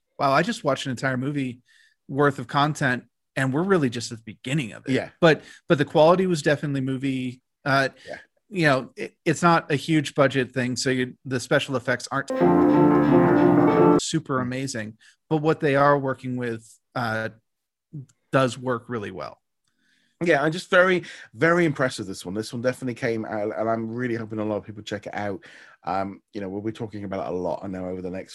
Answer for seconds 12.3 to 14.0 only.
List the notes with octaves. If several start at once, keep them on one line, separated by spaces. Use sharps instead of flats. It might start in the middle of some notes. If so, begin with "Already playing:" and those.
Already playing: C4
F2 D3 F3
D2
D3 F3
D2
C3 F3 C4
C2 D4
C3 F3
A1
A4
D3 F3 G4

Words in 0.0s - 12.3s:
wow, I just watched an entire movie worth of content and we're really just at the beginning of it. Yeah. But but the quality was definitely movie. Uh, yeah. You know, it, it's not a huge budget thing, so you, the special effects aren't